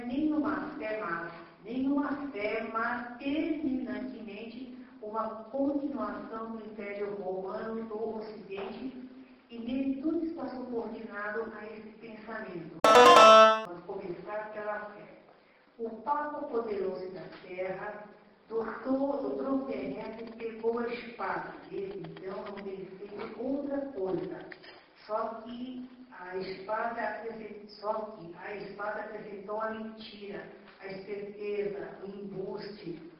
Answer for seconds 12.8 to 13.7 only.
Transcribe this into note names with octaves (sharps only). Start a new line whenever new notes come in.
A3
B3
F4
A3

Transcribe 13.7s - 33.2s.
a começar pela fé. O Papa poderoso da Terra dotou, dobrou o terreno e pegou a espada. Ele então não fez outra coisa só que a espada apresentou, só que a espada apresentou a mentira, a esperteza, o embuste,